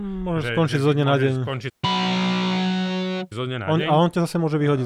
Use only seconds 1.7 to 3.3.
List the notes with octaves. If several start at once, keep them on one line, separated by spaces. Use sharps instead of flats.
F#3 B5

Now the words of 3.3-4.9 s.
zo dňa na On, deň. a on ťa zase môže vyhodiť